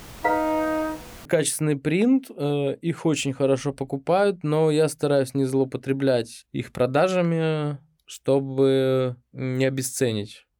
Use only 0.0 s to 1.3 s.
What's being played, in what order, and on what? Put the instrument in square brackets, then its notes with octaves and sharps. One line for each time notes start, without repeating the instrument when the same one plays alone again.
[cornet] D#4 [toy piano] B4 F5 A#5